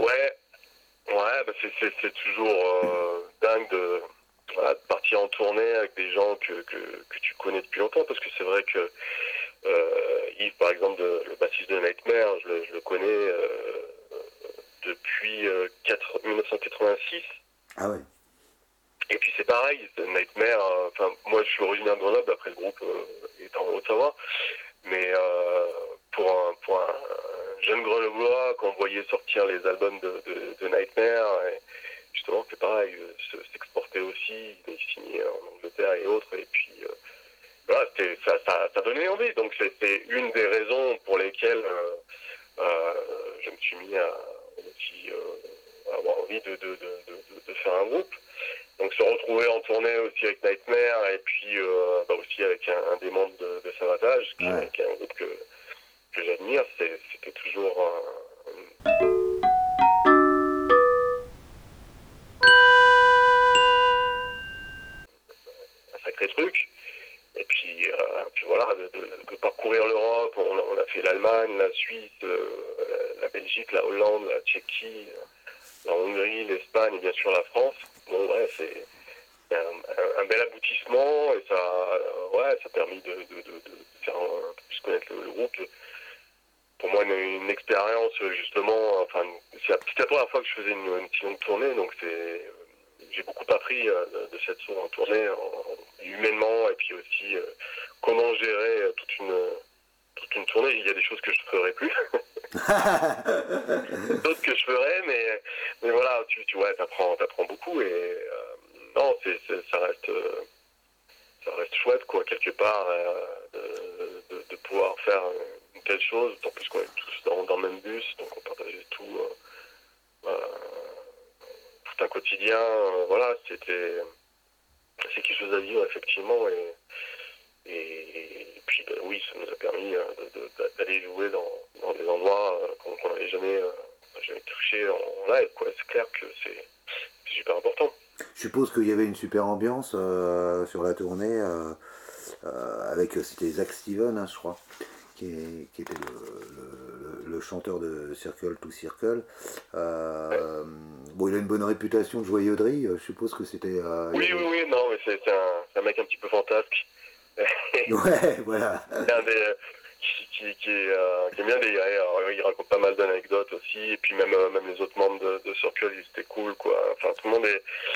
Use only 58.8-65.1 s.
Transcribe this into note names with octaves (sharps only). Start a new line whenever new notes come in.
D#5 E5 E7
F#4 A4
F#5
F#5 A#5
D4 F#4 D#5 D6 E6 A6
B4 D6 D#6 A6
B4 G6 F#7
F7